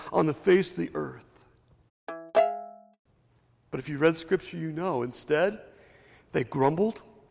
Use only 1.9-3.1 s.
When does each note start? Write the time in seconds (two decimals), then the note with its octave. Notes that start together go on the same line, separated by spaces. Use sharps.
2.08 E3
2.35 G#3 E5 F5